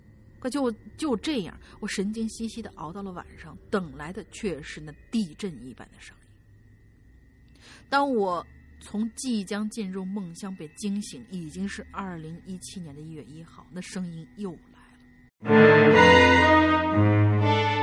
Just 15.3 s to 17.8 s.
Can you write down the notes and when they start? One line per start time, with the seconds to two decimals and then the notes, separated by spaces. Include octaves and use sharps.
15.46 A2 D3 D#3 A3
15.93 F2 B4 A#5 C7
16.40 D#4
16.93 G#2
17.41 D4 A4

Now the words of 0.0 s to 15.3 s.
可就就这样，我神经兮兮的熬到了晚上，等来的却是那地震一般的声音。当我从即将进入梦乡被惊醒，已经是二零一七年的一月一号，那声音又来了，